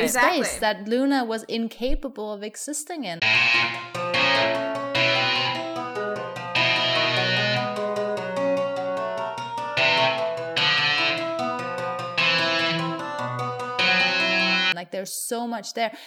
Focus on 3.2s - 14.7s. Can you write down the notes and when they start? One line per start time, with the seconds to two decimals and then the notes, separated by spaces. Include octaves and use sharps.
3.22 A2
3.33 A#2 F4
3.54 F4
3.74 F4
3.95 F3
4.14 A#2 C#4
4.35 A3
4.55 C#4
4.75 C#4
4.95 B2 E4
5.15 C4
5.36 C4
5.55 E4
5.76 B3
5.95 G#3
6.16 F3
6.36 F3
6.55 B2 E4
6.76 E4
6.95 D#3
7.16 F#3
7.37 G#3
7.56 B3
7.76 G#3
7.96 G#3
8.17 F#3
8.36 C#4
8.57 C#4
8.76 F#3
8.97 A3
9.17 A#4
9.38 A#4
9.58 D4
9.77 C3 E3
9.97 A3
10.18 E3
10.37 E3
10.57 D3 F3
10.78 F3
10.98 E4
11.17 E4
11.39 B3
11.59 F3
11.78 F3
11.99 F3
12.18 E3 C4
12.38 E4
12.59 E4
12.79 C4
12.99 D4
13.19 B2
13.39 B3
13.59 B3
13.79 F3 F#3
14.00 C4
14.20 E4
14.39 C4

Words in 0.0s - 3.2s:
Exactly. space that Luna was incapable of existing in.